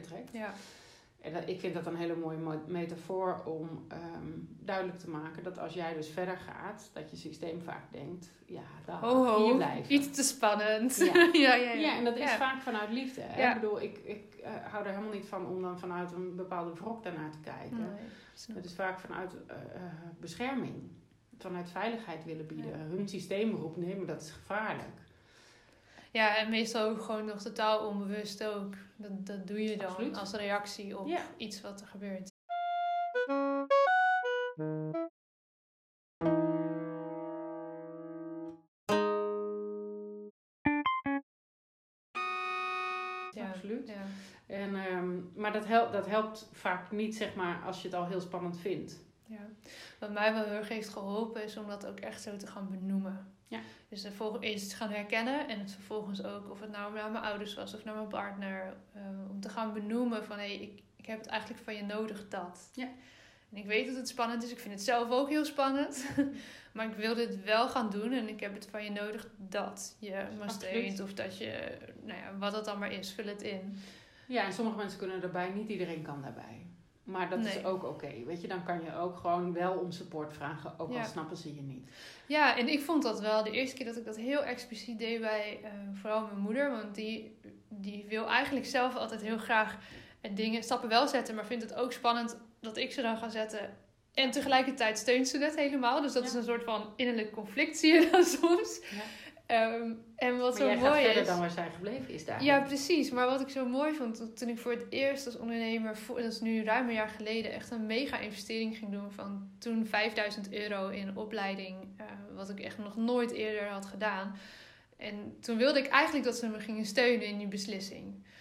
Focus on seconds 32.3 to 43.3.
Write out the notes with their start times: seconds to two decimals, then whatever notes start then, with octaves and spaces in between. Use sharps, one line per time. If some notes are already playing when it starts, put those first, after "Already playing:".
32.50 F5
33.15 B4
33.28 C#4
33.71 C#5
33.87 F#5
34.24 B4
34.59 D#3
34.94 E4
36.21 E3 D#4
38.89 G#3 D#4
40.66 D4
40.86 C6
41.06 C#4
42.15 F#4 D#6